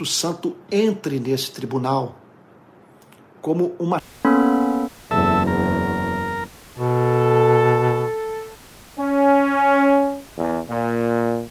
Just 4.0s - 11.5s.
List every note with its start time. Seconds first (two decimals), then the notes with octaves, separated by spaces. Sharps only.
4.25 A#3 B3 C#4 A4 B5
5.11 F#1 E2 A4 E5
5.47 A#4
6.78 B2 A4
8.98 C#4
10.38 E2
10.69 A#2